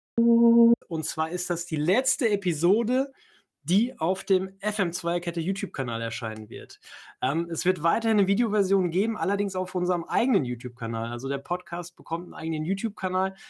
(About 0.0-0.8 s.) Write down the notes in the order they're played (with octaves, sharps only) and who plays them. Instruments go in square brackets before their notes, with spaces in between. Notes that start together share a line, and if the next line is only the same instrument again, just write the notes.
[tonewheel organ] A#3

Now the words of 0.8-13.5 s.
Und zwar ist das die letzte Episode, die auf dem FM2-Kette YouTube-Kanal erscheinen wird. Ähm, es wird weiterhin eine Videoversion geben, allerdings auf unserem eigenen YouTube-Kanal. Also der Podcast bekommt einen eigenen YouTube-Kanal.